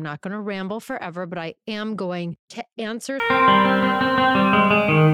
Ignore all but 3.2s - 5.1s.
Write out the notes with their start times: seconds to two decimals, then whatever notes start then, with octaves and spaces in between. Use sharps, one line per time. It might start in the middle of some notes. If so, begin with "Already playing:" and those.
Already playing: A#4
3.30 C4
3.48 G3
3.65 C4
3.82 C4
4.01 C4
4.18 C4
4.35 G3
4.53 G#3
4.71 G#3
4.88 D#3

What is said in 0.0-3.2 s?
not going to ramble forever, but I am going to answer